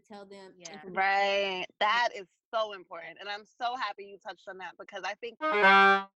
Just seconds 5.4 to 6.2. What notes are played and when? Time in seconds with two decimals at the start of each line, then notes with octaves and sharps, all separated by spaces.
5.41 D#4
5.52 G#3
5.63 G3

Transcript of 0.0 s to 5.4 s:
tell them Yeah. right. That is so important, and I'm so happy you touched on that because I think